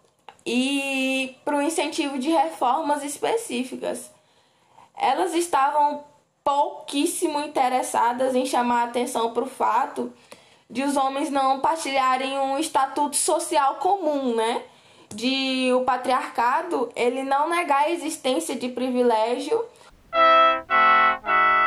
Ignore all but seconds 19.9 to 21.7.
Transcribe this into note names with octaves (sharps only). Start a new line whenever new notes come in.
C4 E4 E5
A3 C4 F#4 E5
G#3 D#4 F#4 E5